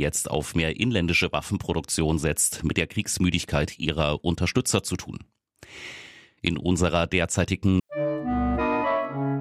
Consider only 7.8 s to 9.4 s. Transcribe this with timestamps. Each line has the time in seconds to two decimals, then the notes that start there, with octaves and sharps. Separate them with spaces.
7.92 D3 D#4 D5
8.22 C2 A#2 B3
8.57 B3 D4 F4 A#4 D#5
8.84 C#5 E5 B5
9.07 C#3 C#4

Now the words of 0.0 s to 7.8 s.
jetzt auf mehr inländische Waffenproduktion setzt, mit der Kriegsmüdigkeit ihrer Unterstützer zu tun? In unserer derzeitigen